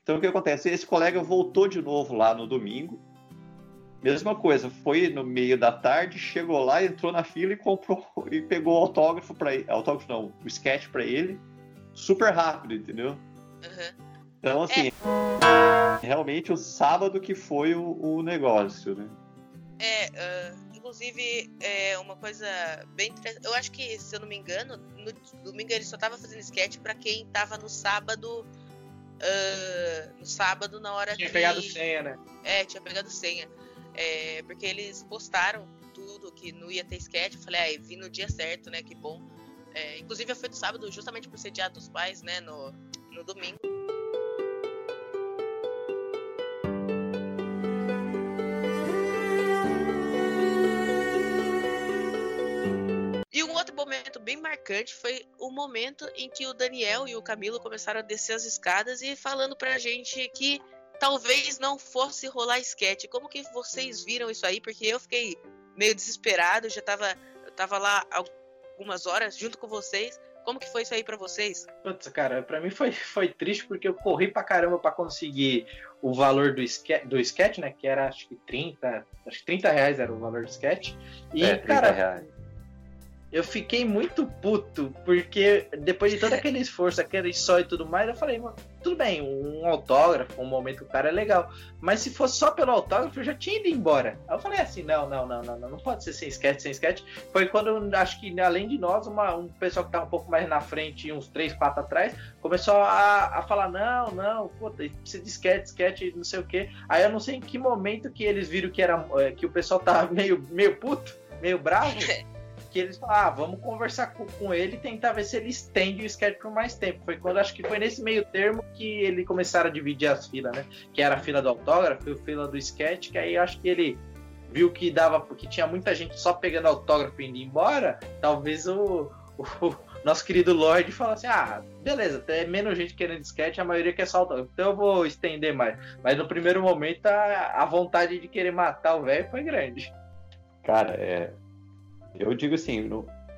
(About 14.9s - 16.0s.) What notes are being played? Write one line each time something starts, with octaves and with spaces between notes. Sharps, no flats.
G#3 B4
A2 E4 A#4 F5